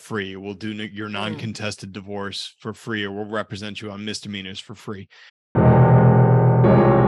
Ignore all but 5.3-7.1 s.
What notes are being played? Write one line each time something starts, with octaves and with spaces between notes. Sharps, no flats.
E1 E2 C3 E3 G#3
C2 C3 F3 G#3 C#5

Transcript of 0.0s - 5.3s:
free, will do your mm. non-contested divorce for free, or will represent you on misdemeanors for free.